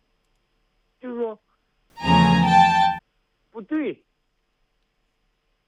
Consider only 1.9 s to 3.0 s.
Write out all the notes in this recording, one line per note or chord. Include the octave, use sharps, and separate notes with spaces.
E2 C#3 F3 A3 G#5 A#5
G5 A5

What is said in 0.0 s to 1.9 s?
就是说